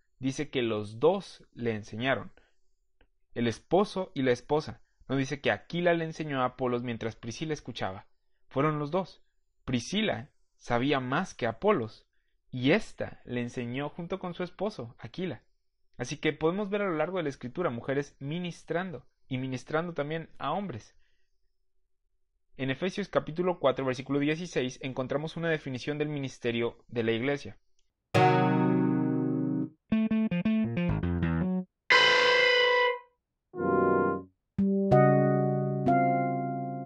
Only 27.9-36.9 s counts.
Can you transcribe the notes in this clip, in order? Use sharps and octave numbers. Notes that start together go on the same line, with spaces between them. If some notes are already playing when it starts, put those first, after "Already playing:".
C3 D#3 F#3
A3
A3
F3
A3
A#2
F3
G#1
F2
E2
F#3
B4 C5
F#2 B2 D#3 G3 A#3 F4
G3
C#3 F#4 D#5 F#5
C4 F4 F5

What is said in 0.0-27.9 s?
Dice que los dos le enseñaron. El esposo y la esposa. No dice que Aquila le enseñó a Apolos mientras Priscila escuchaba. Fueron los dos. Priscila sabía más que Apolos. Y ésta le enseñó junto con su esposo, Aquila. Así que podemos ver a lo largo de la escritura mujeres ministrando y ministrando también a hombres. En Efesios capítulo 4 versículo 16 encontramos una definición del ministerio de la iglesia.